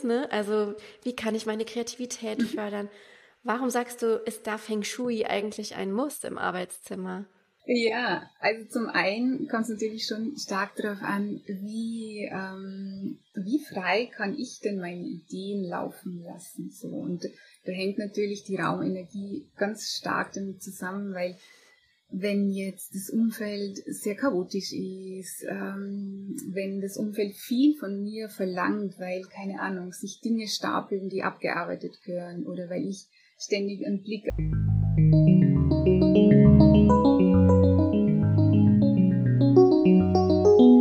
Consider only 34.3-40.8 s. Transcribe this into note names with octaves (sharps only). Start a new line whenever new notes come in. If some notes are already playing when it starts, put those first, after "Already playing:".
Already playing: G#1
D#3
G#2
G#1
G#1
D#3
D#4
F#3
C#3
D#2
D#4
F#3
D#4
G#3
C#3
D#2
D#4
G#3
B4
C#4
F#3
F#2
B4
C#4
D#4
G#3
D#3
G#2
D#4
G#3
B2
C#4
F#3
B2
B2
C#4
F#4
D#4
F#3
F#2
F#4
D#4
G#4
B3